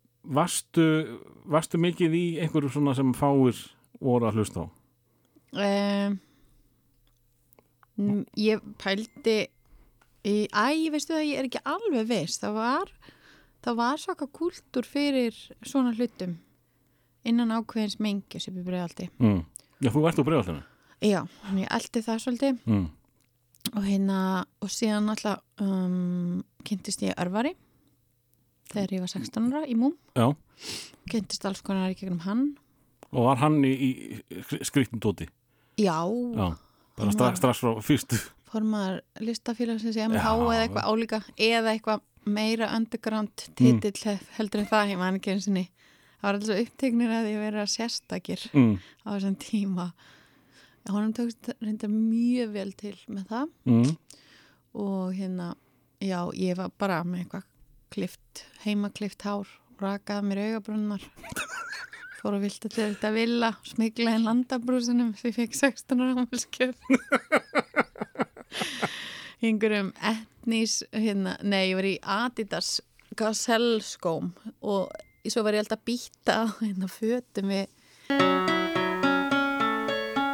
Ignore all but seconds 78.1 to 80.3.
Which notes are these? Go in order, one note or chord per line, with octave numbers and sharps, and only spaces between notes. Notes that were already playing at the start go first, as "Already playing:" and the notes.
Already playing: C#4
F#3
E4
F#3
C#4
C#4
A3
C#5
C#4